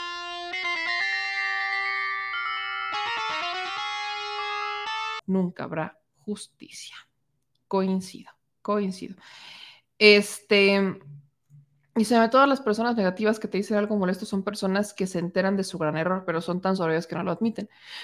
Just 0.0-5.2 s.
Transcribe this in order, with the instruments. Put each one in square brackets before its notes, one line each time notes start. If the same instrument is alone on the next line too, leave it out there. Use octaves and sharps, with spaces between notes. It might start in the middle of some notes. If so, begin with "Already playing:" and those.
Already playing: [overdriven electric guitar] F4
[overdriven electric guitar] F#4 [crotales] C7
[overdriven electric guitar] F4 [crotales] C7
[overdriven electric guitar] E4 [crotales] B6
[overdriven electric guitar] F4 [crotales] A#6
[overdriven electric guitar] G4 [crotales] A6
[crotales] A#6
C7
C7
B6
B6
C#7
C7
B6
A#6
F6
E6
D6
D6
[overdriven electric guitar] G#4 [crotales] C#6
[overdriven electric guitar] A#4 [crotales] D6
[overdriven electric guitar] A4 [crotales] C#6
[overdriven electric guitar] D#4 [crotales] C#6
[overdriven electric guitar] F4
F#4
G4
G#4
[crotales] D6
D#6
E6
D6
[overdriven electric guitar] A4